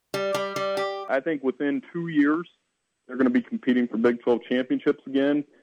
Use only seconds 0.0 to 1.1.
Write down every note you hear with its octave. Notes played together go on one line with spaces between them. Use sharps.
G3
G3
G3
G4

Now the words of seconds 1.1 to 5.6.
I, I think within two years, they're going to be competing for Big 12 championships again.